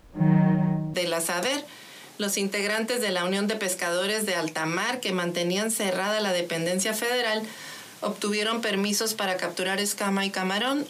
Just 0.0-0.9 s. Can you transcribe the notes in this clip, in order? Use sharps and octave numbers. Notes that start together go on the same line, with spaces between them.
D#3 F#3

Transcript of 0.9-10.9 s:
de la SADER los integrantes de la Unión de Pescadores de Altamar, que mantenían cerrada la dependencia federal, obtuvieron permisos para capturar escama y camarón.